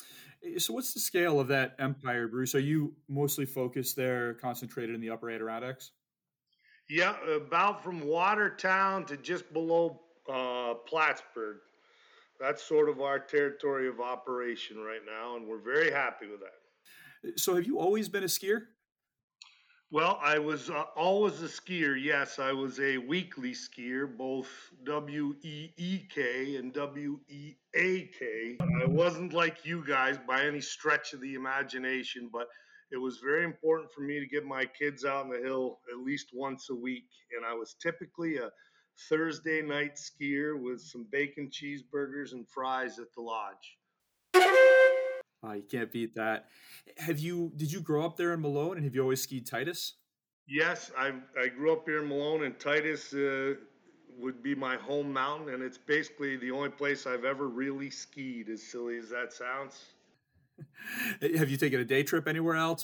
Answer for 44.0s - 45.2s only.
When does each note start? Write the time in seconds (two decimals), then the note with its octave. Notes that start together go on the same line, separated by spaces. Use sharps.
44.34 F#4
44.40 F#5
44.46 G4
44.53 C5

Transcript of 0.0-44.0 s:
So, what's the scale of that empire, Bruce? Are you mostly focused there, concentrated in the upper Adirondacks? Yeah, about from Watertown to just below uh, Plattsburgh. That's sort of our territory of operation right now, and we're very happy with that. So, have you always been a skier? Well, I was uh, always a skier. Yes, I was a weekly skier, both W E E K and W E A K. I wasn't like you guys by any stretch of the imagination, but it was very important for me to get my kids out on the hill at least once a week. And I was typically a Thursday night skier with some bacon cheeseburgers and fries at the lodge.